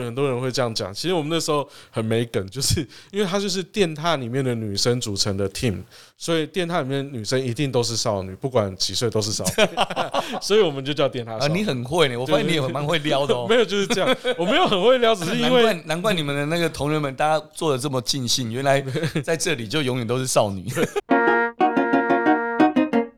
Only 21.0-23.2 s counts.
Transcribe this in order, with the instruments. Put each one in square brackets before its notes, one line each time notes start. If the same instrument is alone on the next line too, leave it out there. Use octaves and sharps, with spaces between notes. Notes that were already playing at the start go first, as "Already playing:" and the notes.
[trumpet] A#3 [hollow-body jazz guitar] C#4 F4
[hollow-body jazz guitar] F4 G#4
[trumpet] A#3 [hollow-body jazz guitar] D#4 F#4
[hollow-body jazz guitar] C#4 F4
C#4 F4
C#4 F4
D#4 F#4
D#4 F#4
C4 D#4
A#3 C#4